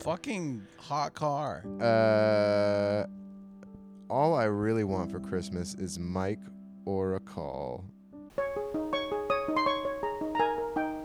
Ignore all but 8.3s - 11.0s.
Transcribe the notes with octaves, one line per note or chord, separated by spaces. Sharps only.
C#5
G#4
D#4
C#5 C#6
G#4
C#5 D#6
D#4
C6
C#5 C#6
C#5
G#4 A#5
D#4
A#5
A#4 G#5
A#4
D#4 G5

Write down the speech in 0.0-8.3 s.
Fucking hot car. Uh, all I really want for Christmas is Mike or a call.